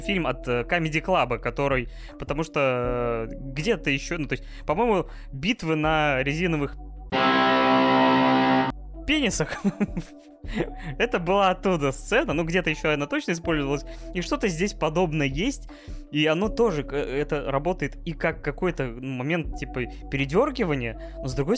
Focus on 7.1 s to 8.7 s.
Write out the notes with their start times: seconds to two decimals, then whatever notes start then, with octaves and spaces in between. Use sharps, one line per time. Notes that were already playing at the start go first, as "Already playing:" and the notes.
7.13 C3 E4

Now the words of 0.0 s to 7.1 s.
фильм от э, Comedy Club, который... Потому что э, где-то еще... Ну, то есть, по-моему, битвы на резиновых